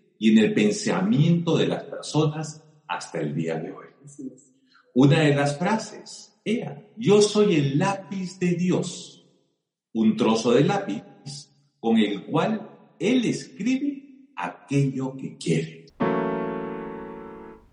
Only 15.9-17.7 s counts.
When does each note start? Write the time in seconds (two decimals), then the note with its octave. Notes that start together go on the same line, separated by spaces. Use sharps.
16.00 E3 F#3 A3 A#3 C#4 E4